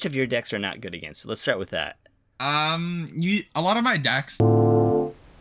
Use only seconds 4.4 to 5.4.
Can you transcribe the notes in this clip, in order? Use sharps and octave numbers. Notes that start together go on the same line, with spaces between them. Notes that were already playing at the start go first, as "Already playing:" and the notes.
Already playing: A2 D3 A3 C4 F4 A4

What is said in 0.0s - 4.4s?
of your decks are not good against? Let's start with that. Um, you a lot of my decks